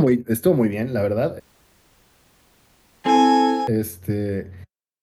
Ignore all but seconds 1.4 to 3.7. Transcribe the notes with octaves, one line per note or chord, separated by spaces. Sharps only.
C4 E4 A4 C5 G#5